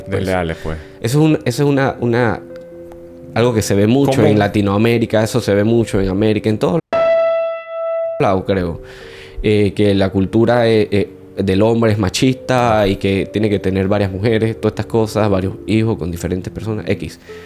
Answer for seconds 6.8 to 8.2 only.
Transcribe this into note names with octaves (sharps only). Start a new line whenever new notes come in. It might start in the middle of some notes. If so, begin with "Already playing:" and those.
E5